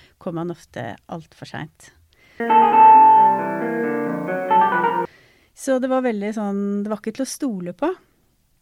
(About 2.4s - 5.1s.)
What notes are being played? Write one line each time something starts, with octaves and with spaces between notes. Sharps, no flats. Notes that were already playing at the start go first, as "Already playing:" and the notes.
Already playing: A#3
D#3 A4
G#4
C3 A4
C3
G3
E3
A#3
D3
F2
F#3
C2 A4
G4
F3 B4
A#4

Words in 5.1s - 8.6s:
Så det var veldig sånn Det var ikke til å stole på.